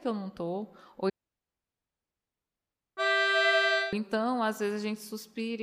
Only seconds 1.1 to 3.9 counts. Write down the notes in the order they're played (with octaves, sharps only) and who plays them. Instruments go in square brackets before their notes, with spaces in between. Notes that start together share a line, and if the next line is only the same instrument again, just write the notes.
[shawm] G4 [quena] E5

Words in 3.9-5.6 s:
então, às vezes a gente suspira